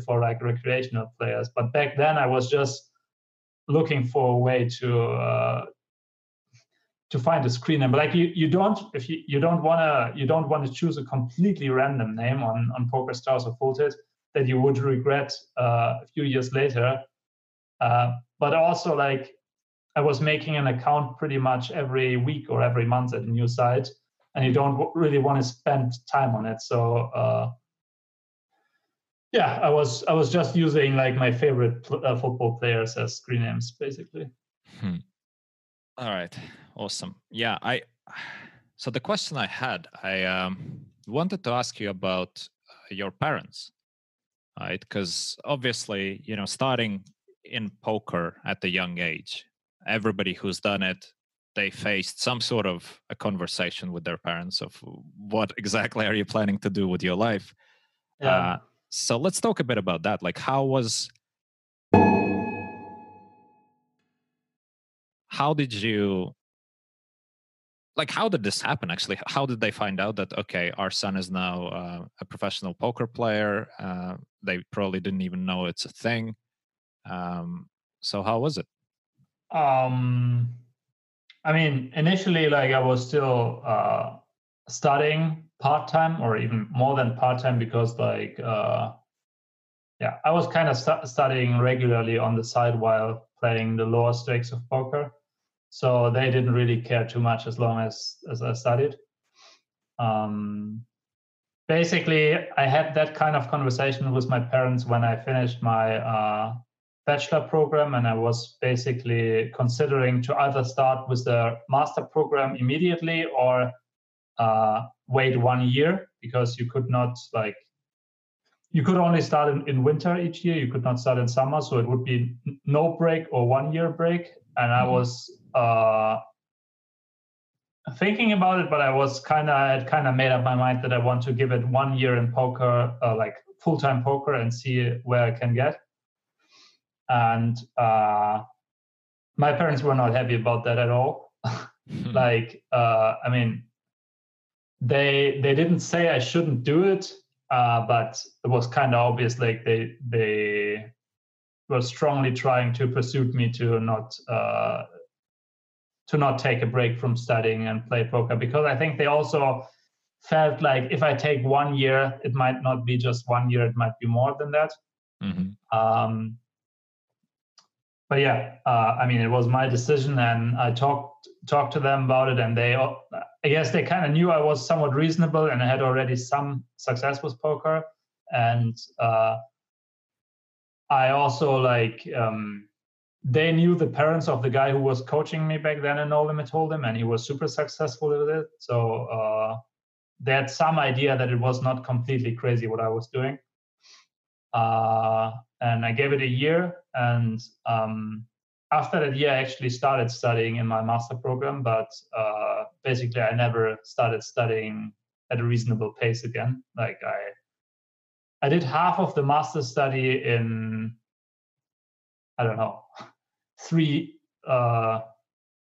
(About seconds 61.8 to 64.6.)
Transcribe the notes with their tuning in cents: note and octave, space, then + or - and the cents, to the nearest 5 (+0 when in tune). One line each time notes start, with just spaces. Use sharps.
G#5 +35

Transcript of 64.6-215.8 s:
how did you like how did this happen actually? How did they find out that okay our son is now uh, a professional poker player uh, they probably didn't even know it's a thing um, so how was it? Um i mean initially like i was still uh studying part-time or even more than part-time because like uh yeah, I was kind of st- studying regularly on the side while playing the lower stakes of poker. So they didn't really care too much as long as as I studied. Um, basically, I had that kind of conversation with my parents when I finished my uh, bachelor program, and I was basically considering to either start with the master program immediately or uh, wait one year because you could not like you could only start in, in winter each year. You could not start in summer, so it would be no break or one year break. And I mm-hmm. was uh, thinking about it, but I was kind of I had kind of made up my mind that I want to give it one year in poker, uh, like full time poker, and see where I can get. And uh, my parents were not happy about that at all. like, uh, I mean, they they didn't say I shouldn't do it uh, but it was kind of obvious like they they were strongly trying to pursue me to not uh, to not take a break from studying and play poker because I think they also felt like if I take one year, it might not be just one year; it might be more than that. Mm-hmm. Um, but yeah, uh, I mean, it was my decision, and I talked talked to them about it, and they, I guess, they kind of knew I was somewhat reasonable, and I had already some success with poker, and uh, I also like, um, they knew the parents of the guy who was coaching me back then in No Limit Hold'em, and he was super successful with it. So uh, they had some idea that it was not completely crazy what I was doing. Uh, and I gave it a year, and um, after that year, I actually started studying in my master program, but uh, basically, I never started studying at a reasonable pace again. Like I, I did half of the master study in, I don't know, three uh,